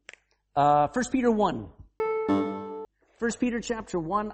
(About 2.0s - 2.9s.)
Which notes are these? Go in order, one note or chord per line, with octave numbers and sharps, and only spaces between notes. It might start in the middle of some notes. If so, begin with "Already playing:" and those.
Already playing: A4
G2 A4